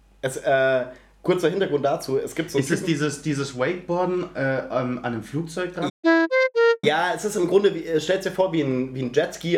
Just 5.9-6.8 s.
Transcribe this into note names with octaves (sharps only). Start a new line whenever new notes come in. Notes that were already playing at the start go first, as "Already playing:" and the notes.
E4
C5
A#4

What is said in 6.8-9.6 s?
Ja, es ist im Grunde, wie, äh, stellst dir vor, wie ein, wie ein Jetski,